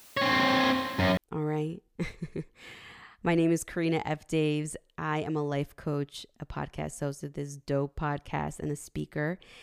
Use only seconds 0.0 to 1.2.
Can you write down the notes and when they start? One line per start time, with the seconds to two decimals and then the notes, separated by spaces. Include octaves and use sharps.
0.17 C4 C#5
0.99 F#2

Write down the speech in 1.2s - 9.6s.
All right. My name is Karina F. Daves. I am a life coach, a podcast host of this dope podcast, and a speaker.